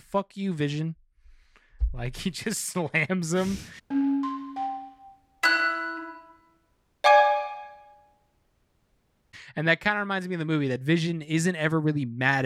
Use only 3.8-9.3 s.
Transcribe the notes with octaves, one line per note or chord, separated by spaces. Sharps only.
C#4
C6
G5
E4 F#6
D5 F#5 G#5 D6 G#6 D#7